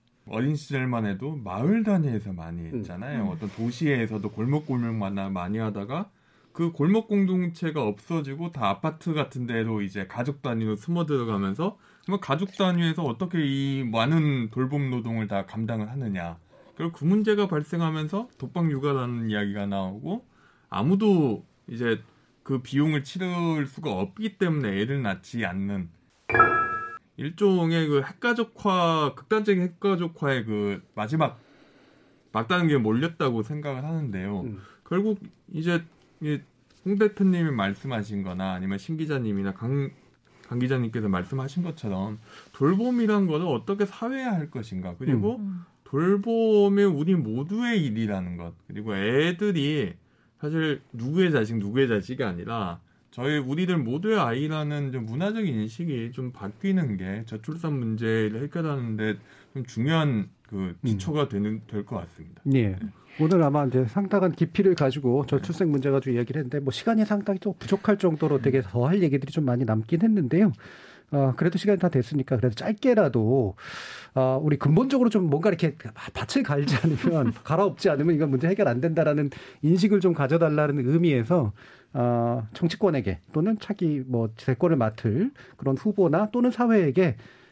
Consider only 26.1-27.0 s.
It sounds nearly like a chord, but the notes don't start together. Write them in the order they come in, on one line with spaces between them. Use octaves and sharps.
D7 G#6 E6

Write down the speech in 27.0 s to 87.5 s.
일종의 그 핵가족화, 극단적인 핵가족화의 그 마지막 막다른 몰렸다고 생각을 하는데요. 결국 이제 이홍 대표님이 말씀하신 거나 아니면 신 기자님이나 강, 강 기자님께서 말씀하신 것처럼 돌봄이란 거를 어떻게 사회화 할 것인가. 그리고 돌봄이 우리 모두의 일이라는 것. 그리고 애들이 사실 누구의 자식, 누구의 자식이 아니라 저희 우리들 모두의 아이라는 좀 문화적인 인식이 좀 바뀌는 게 저출산 문제를 해결하는데 좀 중요한 그 기초가 되는 될 것 같습니다. 예. 오늘 아마 이제 상당한 깊이를 가지고 저출생 문제 가지고 이야기를 했는데 뭐 시간이 상당히 좀 부족할 정도로 되게 더 할 얘기들이 좀 많이 남긴 했는데요. 어, 그래도 시간이 다 됐으니까 그래도 짧게라도 어, 우리 근본적으로 좀 뭔가 이렇게 밭을 갈지 않으면 갈아엎지 않으면 이건 문제 해결 안 된다라는 인식을 좀 가져달라는 의미에서 어, 정치권에게 또는 차기 뭐 대권을 맡을 그런 후보나 또는 사회에게